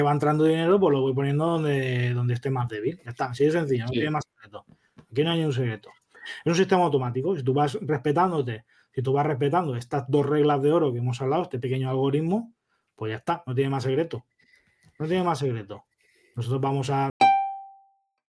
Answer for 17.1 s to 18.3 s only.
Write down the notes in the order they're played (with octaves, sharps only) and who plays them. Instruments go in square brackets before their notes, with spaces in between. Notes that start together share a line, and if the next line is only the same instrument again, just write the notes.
[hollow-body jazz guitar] G5